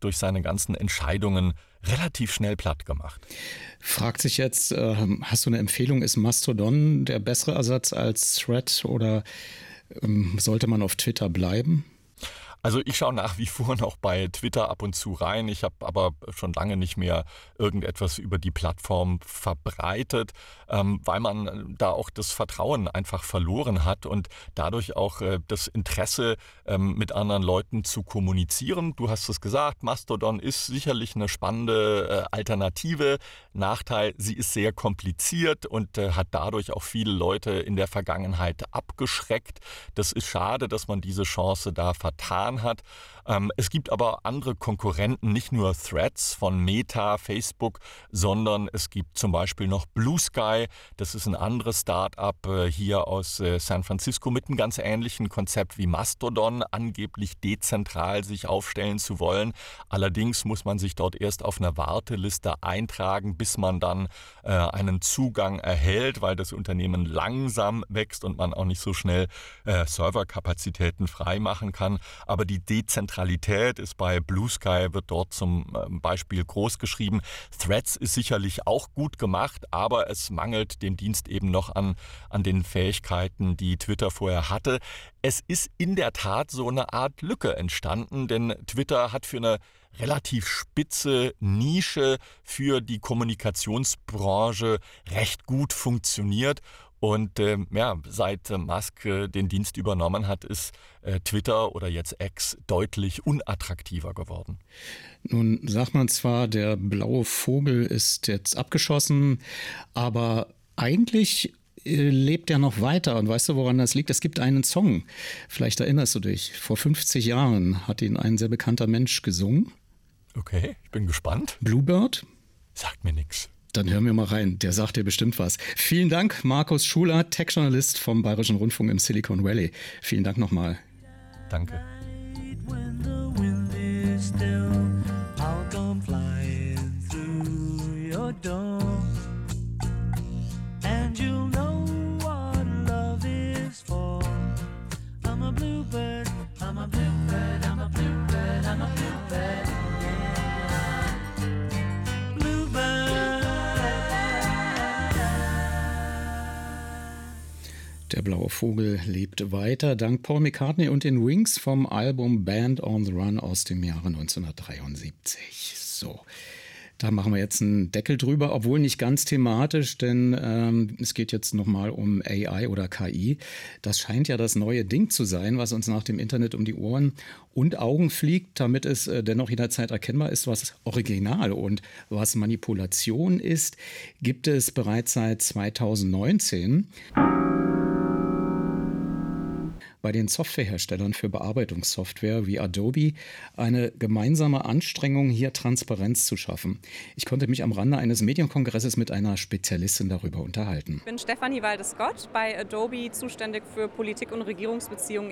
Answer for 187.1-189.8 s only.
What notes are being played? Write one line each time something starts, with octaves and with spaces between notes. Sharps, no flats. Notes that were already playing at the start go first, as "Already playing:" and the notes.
E3 F#3 G3 A#3 C#4 D#4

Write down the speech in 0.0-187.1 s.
durch seine ganzen Entscheidungen relativ schnell platt gemacht. Fragt sich jetzt, äh, hast du eine Empfehlung, ist Mastodon der bessere Ersatz als Thread oder ähm, sollte man auf Twitter bleiben? Also ich schaue nach wie vor noch bei Twitter ab und zu rein. Ich habe aber schon lange nicht mehr irgendetwas über die Plattform verbreitet, ähm, weil man da auch das Vertrauen einfach verloren hat und dadurch auch äh, das Interesse ähm, mit anderen Leuten zu kommunizieren. Du hast es gesagt, Mastodon ist sicherlich eine spannende äh, Alternative. Nachteil, sie ist sehr kompliziert und äh, hat dadurch auch viele Leute in der Vergangenheit abgeschreckt. Das ist schade, dass man diese Chance da vertan getan hat. Ähm, es gibt aber andere Konkurrenten, nicht nur Threads von Meta, Facebook, sondern es gibt zum Beispiel noch Blue Sky. Das ist ein anderes Start-up äh, hier aus äh, San Francisco mit einem ganz ähnlichen Konzept wie Mastodon, angeblich dezentral sich aufstellen zu wollen. Allerdings muss man sich dort erst auf einer Warteliste eintragen, bis man dann äh, einen Zugang erhält, weil das Unternehmen langsam wächst und man auch nicht so schnell äh, Serverkapazitäten freimachen kann. Aber aber die Dezentralität ist bei Blue Sky, wird dort zum ähm, Beispiel groß geschrieben. Threads ist sicherlich auch gut gemacht, aber es mangelt dem Dienst eben noch an, an den Fähigkeiten, die Twitter vorher hatte. Es ist in der Tat so eine Art Lücke entstanden, denn Twitter hat für eine relativ spitze Nische für die Kommunikationsbranche recht gut funktioniert und äh, ja, seit Musk äh, den Dienst übernommen hat, ist äh, Twitter oder jetzt X deutlich unattraktiver geworden. Nun sagt man zwar, der blaue Vogel ist jetzt abgeschossen, aber eigentlich lebt er noch weiter. Und weißt du, woran das liegt? Es gibt einen Song, vielleicht erinnerst du dich, vor 50 Jahren hat ihn ein sehr bekannter Mensch gesungen. Okay, ich bin gespannt. Bluebird? Sagt mir nichts. Dann hören wir mal rein, der sagt dir bestimmt was. Vielen Dank, Markus Schuler, Tech-Journalist vom Bayerischen Rundfunk im Silicon Valley. Vielen Dank nochmal. Danke. Vogel lebt weiter, dank Paul McCartney und den Wings vom Album Band on the Run aus dem Jahre 1973. So. Da machen wir jetzt einen Deckel drüber, obwohl nicht ganz thematisch, denn ähm, es geht jetzt nochmal um AI oder KI. Das scheint ja das neue Ding zu sein, was uns nach dem Internet um die Ohren und Augen fliegt, damit es äh, dennoch jederzeit erkennbar ist, was Original und was Manipulation ist, gibt es bereits seit 2019